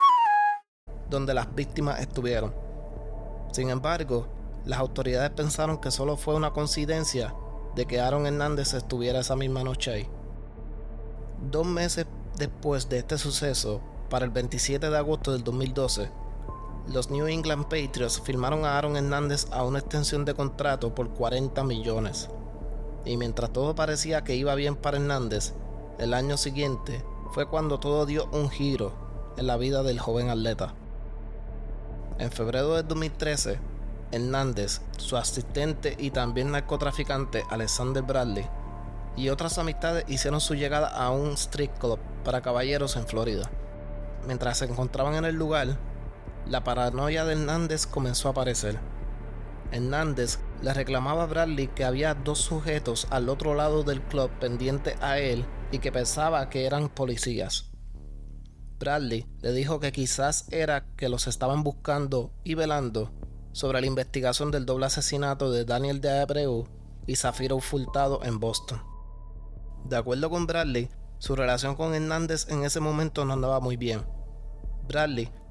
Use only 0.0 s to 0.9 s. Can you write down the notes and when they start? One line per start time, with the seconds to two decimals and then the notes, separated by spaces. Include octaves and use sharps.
0.01 C#6
0.09 B5
0.18 A#5
0.26 G#5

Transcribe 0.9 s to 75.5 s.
donde las víctimas estuvieron. Sin embargo, las autoridades pensaron que solo fue una coincidencia de que Aaron Hernández estuviera esa misma noche ahí. Dos meses después de este suceso, para el 27 de agosto del 2012, los New England Patriots firmaron a Aaron Hernández a una extensión de contrato por 40 millones. Y mientras todo parecía que iba bien para Hernández, el año siguiente fue cuando todo dio un giro en la vida del joven atleta. En febrero de 2013, Hernández, su asistente y también narcotraficante Alexander Bradley y otras amistades hicieron su llegada a un street club para caballeros en Florida. Mientras se encontraban en el lugar, la paranoia de Hernández comenzó a aparecer. Hernández le reclamaba a Bradley que había dos sujetos al otro lado del club pendientes a él y que pensaba que eran policías. Bradley le dijo que quizás era que los estaban buscando y velando sobre la investigación del doble asesinato de Daniel de Abreu y Zafiro Fultado en Boston. De acuerdo con Bradley, su relación con Hernández en ese momento no andaba muy bien. Bradley